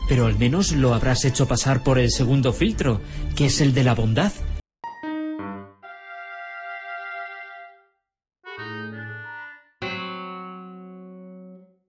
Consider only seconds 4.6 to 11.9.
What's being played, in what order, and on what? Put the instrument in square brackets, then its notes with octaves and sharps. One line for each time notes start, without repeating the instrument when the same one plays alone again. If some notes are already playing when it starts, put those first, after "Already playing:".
[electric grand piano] A#5
D#4
G2
[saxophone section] G4 F5
[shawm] F#4 [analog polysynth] G4 A4 B5
[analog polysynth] A2 G#4 [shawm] D#4
[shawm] D4
[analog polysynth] A#5 B5
[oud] F#3 C4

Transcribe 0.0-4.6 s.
Pero al menos lo habrás hecho pasar por el segundo filtro, que es el de la bondad.